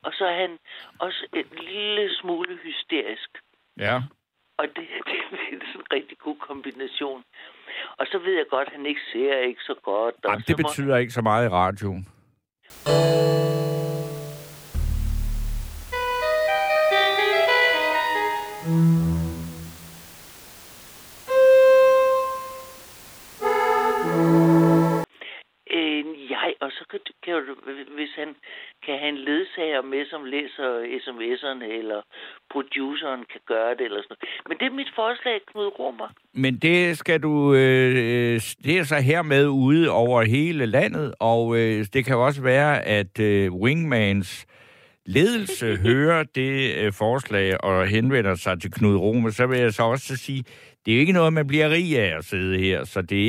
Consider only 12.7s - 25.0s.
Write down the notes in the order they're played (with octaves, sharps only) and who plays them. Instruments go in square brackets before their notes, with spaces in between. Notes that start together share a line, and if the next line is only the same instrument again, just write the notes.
[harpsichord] D3 E3
[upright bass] D1
[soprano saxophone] B4
D#5
G5
D#5
G4
G#4
E5
B4
D#4
A#5
G#4
[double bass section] E3
E2
[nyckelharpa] C5
[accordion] B3 G#4 A4
[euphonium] E3 [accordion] C#4 E4 A4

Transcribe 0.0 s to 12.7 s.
Og så er han også en lille smule hysterisk. Ja. Og det, det er sådan en rigtig god kombination. Og så ved jeg godt, at han ikke ser ikke så godt. Og Jamen, det må- betyder ikke så meget i radioen.